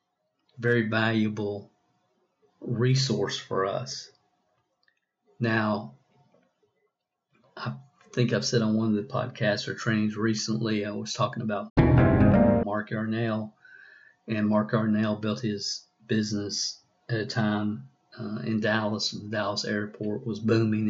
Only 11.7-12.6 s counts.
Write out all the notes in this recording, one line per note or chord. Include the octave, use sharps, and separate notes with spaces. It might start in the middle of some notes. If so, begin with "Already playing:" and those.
E1 D2 B2 E3
F#1 E2 G#2 C3
G#2
G3 A#3